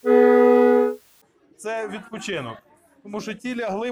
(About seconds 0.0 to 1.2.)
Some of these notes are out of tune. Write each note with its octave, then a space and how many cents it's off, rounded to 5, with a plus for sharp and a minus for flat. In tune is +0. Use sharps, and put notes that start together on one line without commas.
B3 +10 G#4 +20 B4 -15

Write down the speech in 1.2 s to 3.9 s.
Це відпочинок. Тому що ті лягли,